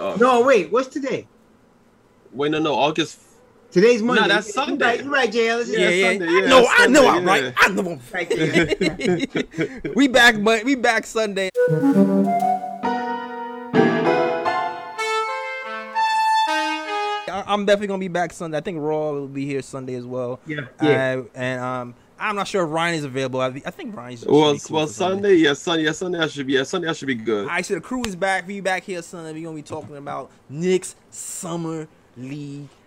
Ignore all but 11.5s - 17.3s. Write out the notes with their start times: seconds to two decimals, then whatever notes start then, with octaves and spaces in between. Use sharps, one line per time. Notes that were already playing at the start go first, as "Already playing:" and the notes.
11.56 B4
11.69 D#3
11.81 C#4
11.94 G3
12.06 G3
12.25 F5
12.40 F#5
12.83 B3 A#4 F#5
13.73 B2 D3 E3 A3 A#3 G4
14.05 F4 G#4 B4 E5 F#5
14.45 F5 F#5 A5 C6
14.98 A4
15.29 C5
15.64 A3
15.96 A5
16.47 D#4
16.87 G#4